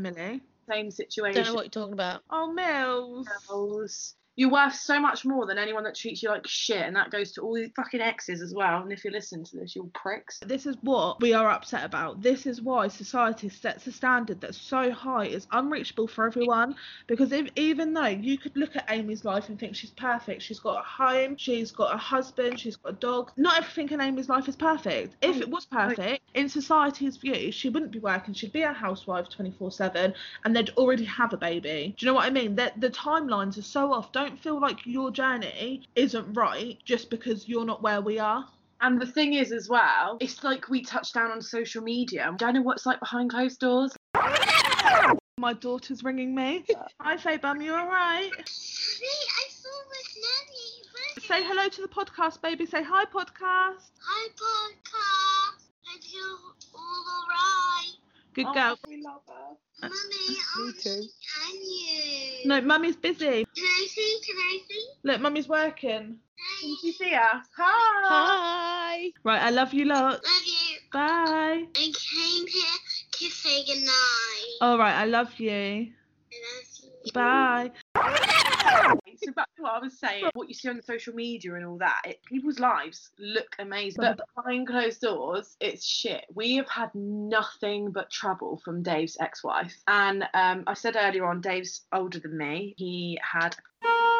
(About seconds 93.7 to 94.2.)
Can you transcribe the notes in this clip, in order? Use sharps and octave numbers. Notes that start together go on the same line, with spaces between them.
A#4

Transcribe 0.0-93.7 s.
Millie. Same Don't know what you're talking about. Oh, Mills. Girls. You're worth so much more than anyone that treats you like shit, and that goes to all the fucking exes as well. And if you listen to this, you're pricks. This is what we are upset about. This is why society sets a standard that's so high, it's unreachable for everyone. Because if, even though you could look at Amy's life and think she's perfect, she's got a home, she's got a husband, she's got a dog, not everything in Amy's life is perfect. If it was perfect, in society's view, she wouldn't be working, she'd be a housewife 24 7, and they'd already have a baby. Do you know what I mean? That the timelines are so off. Don't feel like your journey isn't right just because you're not where we are. And the thing is, as well, it's like we touch down on social media. I don't know what's like behind closed doors. My daughter's ringing me. Hi, Faye Bum, you alright? Hey, I saw Miss Nanny. Say hello to the podcast, baby. Say hi, podcast. Hi, podcast. I feel all alright. Good Oh, girl. we love her. Mummy, I too. and you. No, mummy's busy. Can I see? Can I see? Look, mummy's working. Can you see her? Hi. Hi. Right, I love you lot. Love you. Bye. I came here to say goodnight. All right, I love you. I love you. Bye. So back to what I was saying, what you see on social media and all that, it, people's lives look amazing, but behind closed doors, it's shit. We have had nothing but trouble from Dave's ex-wife, and um, I said earlier on, Dave's older than me. He had a